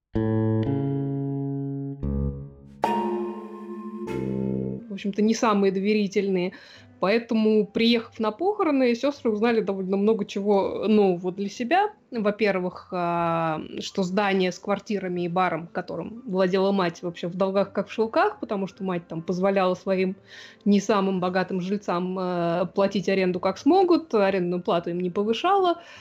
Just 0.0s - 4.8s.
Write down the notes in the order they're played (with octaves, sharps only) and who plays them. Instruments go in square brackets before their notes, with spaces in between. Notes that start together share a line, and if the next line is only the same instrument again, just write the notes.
[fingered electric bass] A2
C#3
C#2
[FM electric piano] G#3 A3 [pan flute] F4 [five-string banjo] A#5
[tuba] C2 [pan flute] G3 [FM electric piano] A4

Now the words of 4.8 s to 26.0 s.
в общем-то, не самые доверительные. Поэтому, приехав на похороны, сестры узнали довольно много чего нового для себя. Во-первых, а, что здание с квартирами и баром, которым владела мать, вообще в долгах как в шелках, потому что мать там позволяла своим не самым богатым жильцам а, платить аренду как смогут, арендную плату им не повышала.